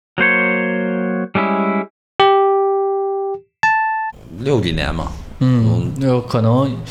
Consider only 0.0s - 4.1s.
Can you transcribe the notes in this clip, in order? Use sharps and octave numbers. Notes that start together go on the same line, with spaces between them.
F#3 A#3 C5 C#5
G3 G#3 C#4 E4
G4
A5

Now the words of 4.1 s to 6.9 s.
六几年嘛。嗯，有可能